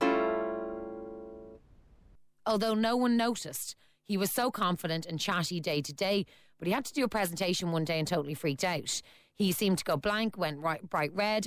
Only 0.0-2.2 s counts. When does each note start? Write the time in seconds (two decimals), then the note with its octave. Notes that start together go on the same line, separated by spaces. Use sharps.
0.01 G3 A3 C#4 E4 F4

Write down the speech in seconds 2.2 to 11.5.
although no one noticed he was so confident and chatty day to day, but he had to do a presentation one day and totally freaked out. He seemed to go blank, went right, bright red.